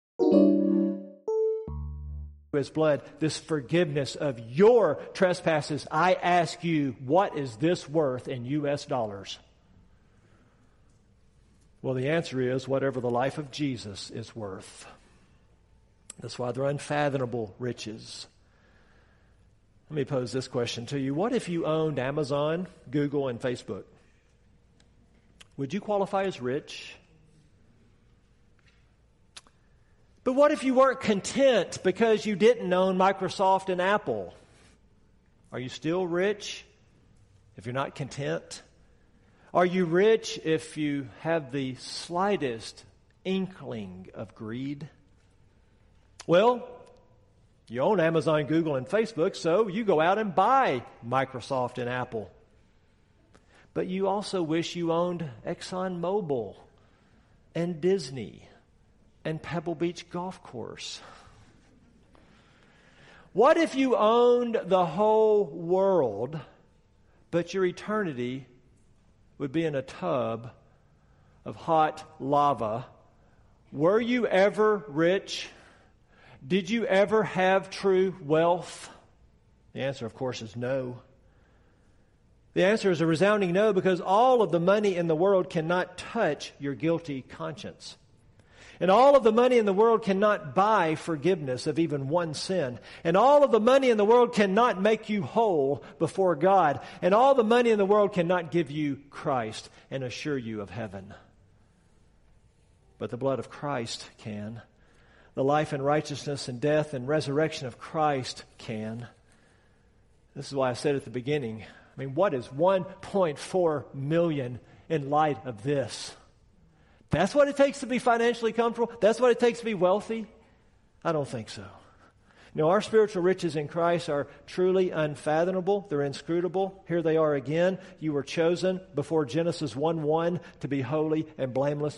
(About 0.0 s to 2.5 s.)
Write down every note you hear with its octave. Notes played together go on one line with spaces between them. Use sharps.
D4 D#4 F4 F#4 A#4
G3 D4 E4 F#4 C#5 D5
A4
D2